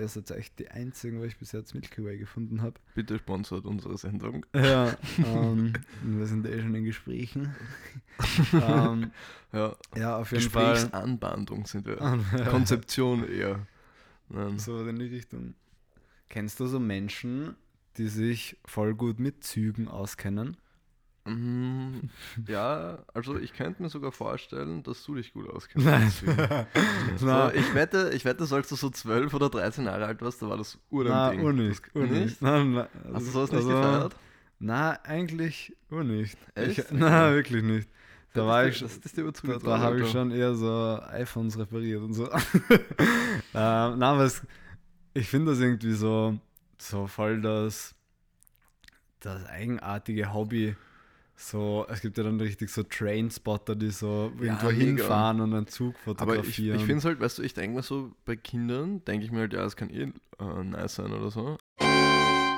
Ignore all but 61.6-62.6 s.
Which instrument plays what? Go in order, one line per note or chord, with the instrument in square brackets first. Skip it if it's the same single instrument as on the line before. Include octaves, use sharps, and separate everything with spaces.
[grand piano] D2 [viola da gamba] C#4 F#4 [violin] G5 [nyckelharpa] C6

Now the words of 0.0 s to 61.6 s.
Ihr seid echt die einzigen, wo ich bis jetzt Milky Way gefunden habe. Bitte sponsort unsere Sendung. Ja, ähm, wir sind eh schon in Gesprächen. ähm, Ja, ja, auf jeden Fall. Gesprächsanbandung sind wir. Ja. Konzeption eher. Nein. So in die Richtung. Kennst du so Menschen, die sich voll gut mit Zügen auskennen? Mhm. Ja, also ich könnte mir sogar vorstellen, dass du dich gut auskennst. Nein. So, ich wette, ich wette, als du so 12 oder 13 Jahre alt warst, da war das ur na, Ding. urnicht, Das- urnicht. Nicht? Nein, nein, Hast du sowas nicht also, gefeiert? Na, eigentlich urnicht. Echt? Ich, na, wirklich nicht. Da Das war ich, das ist dir da, da habe ich schon eher so iPhones repariert und so. ähm, na, aber es, ich finde das irgendwie so, so voll das, das eigenartige Hobby. So, es gibt ja dann richtig so Trainspotter, die so Ja, irgendwo mega. hinfahren und einen Zug Aber ich, fotografieren. ich finde es halt, weißt du, ich denke mir so, bei Kindern denke ich mir halt, ja, es kann eh äh, nice sein oder so.